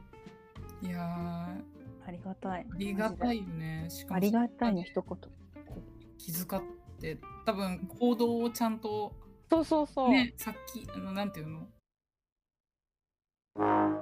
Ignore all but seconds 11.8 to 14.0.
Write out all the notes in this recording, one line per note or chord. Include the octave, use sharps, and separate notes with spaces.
G#1 G#2 D#4